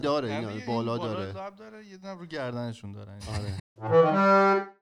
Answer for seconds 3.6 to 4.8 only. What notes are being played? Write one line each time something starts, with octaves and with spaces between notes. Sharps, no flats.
A2
E3
D#3
G3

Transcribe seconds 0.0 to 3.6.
داره این بالا داره. لب داره یه دونه رو گردنشون داره. آره.